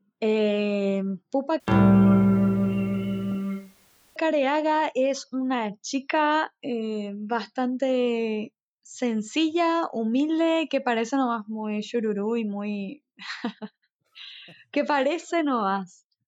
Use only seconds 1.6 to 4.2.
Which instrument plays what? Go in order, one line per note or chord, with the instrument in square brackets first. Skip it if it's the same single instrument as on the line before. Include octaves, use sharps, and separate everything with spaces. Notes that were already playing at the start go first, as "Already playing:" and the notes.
[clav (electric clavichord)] C2 A2 [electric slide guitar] G3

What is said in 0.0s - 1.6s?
Pupa